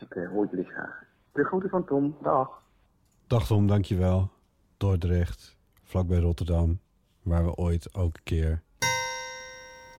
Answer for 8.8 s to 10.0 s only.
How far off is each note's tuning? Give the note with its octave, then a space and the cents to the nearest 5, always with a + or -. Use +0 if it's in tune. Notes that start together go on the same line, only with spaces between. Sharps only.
C5 -30 A#5 +0